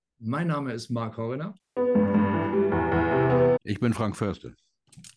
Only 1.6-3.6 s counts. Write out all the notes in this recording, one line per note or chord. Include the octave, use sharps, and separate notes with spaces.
B3
G2
G2
E3
G3
E2
E2
C3
B3